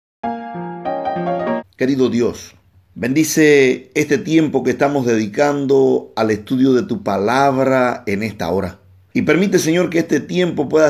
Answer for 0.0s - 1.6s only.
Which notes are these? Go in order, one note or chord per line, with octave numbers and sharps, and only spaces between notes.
A#3 F5 G#5
F3
C#4 D#5 G5
D#5 G5
F3
C#5 F5
D#5
A#3 A#4 C#5